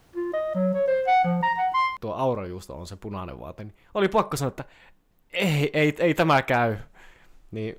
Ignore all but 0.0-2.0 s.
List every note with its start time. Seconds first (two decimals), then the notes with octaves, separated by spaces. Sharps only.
0.16 F4
0.33 D#5
0.55 F#3
0.74 C#5
0.88 C5
1.07 F#5
1.24 F3
1.42 A#5
1.58 F#5
1.74 C6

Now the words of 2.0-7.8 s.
tuo aurajuusto on se punainen vaate, niin oli pakko sanoa, että ei, ei, ei tämä käy. Niin